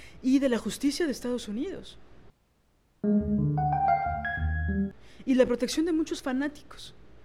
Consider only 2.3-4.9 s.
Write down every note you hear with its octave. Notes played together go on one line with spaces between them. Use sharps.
G#3
D2
D3
F#5
G5
F5
D2
G#6
D#2
G3